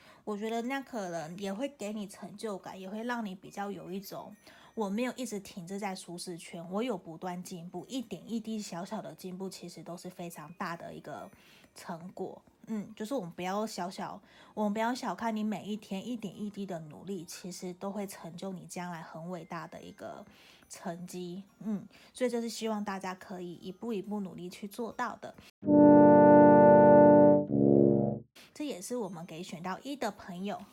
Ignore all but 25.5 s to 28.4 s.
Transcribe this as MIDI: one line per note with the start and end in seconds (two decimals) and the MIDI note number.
25.65 27.43 43
25.65 27.43 46
25.65 27.43 50
25.65 27.43 62
27.49 28.14 37
27.49 28.14 46